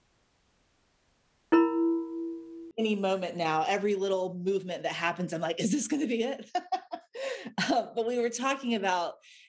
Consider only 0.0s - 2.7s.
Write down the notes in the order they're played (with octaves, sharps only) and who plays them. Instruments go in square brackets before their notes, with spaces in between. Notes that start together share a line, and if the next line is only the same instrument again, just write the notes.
[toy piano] E4 A#4 B5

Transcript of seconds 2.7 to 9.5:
Any moment now, every little movement that happens, I'm like, is this going to be it? Um, but we were talking about